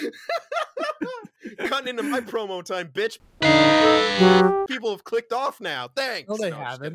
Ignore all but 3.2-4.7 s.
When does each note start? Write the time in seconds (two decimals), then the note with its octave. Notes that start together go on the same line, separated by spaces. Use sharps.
3.43 D3 D#4 B4 F5
3.82 A4
4.18 F#3 G4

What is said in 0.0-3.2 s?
Cutting into my promo time, bitch.